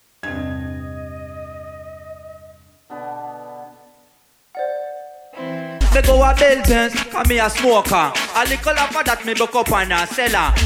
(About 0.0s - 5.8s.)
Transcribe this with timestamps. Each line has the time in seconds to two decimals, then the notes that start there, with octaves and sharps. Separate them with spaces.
0.23 E2 G2 C3 C4 D#5 G#6
2.90 B2 D3 B3 D4
4.55 C5 D5 F#5
5.34 E3 C4 E4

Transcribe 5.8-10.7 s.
Me go a Belgians, cause me a smoker. A little after that me book up on a cellar.